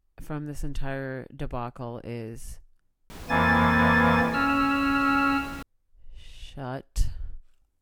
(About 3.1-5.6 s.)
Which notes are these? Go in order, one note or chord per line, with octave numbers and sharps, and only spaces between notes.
F2 E3 A#3 G#5 A6
C#4 E6 F6